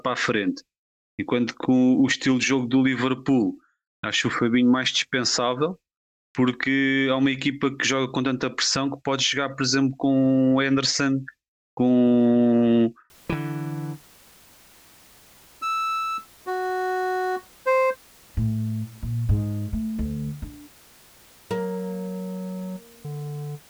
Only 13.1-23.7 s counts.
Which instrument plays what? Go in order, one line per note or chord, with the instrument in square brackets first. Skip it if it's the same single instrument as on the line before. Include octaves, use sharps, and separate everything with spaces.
[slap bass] D3 E3
[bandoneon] E6
F#4
C5
[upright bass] A2
A#2
G#2
A3
D2
D4
[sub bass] F#3 [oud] A#3
[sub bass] D3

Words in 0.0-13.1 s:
para a frente. Enquanto com o estilo de jogo do Liverpool Acho o Fabinho mais dispensável porque há uma equipa que joga com tanta pressão que pode jogar, por exemplo, com o Anderson, com